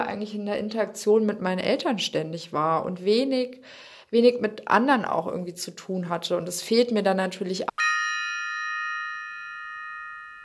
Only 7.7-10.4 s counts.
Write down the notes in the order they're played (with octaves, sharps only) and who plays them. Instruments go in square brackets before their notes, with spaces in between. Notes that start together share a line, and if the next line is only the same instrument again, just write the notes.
[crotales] D#6 F6 A6 A#6 D#7